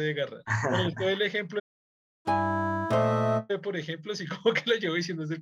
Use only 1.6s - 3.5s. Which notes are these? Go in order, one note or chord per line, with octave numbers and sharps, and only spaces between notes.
G2 E4 G#5
A#2 A3 C5 D#5 E5